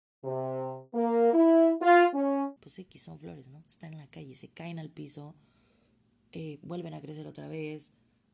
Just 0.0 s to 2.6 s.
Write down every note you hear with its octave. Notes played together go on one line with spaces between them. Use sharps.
C3
A#3
E4
F4
C#4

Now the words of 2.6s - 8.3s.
pues X son flores, ¿no? Están en la calle, se caen al piso, eh, vuelven a crecer otra vez,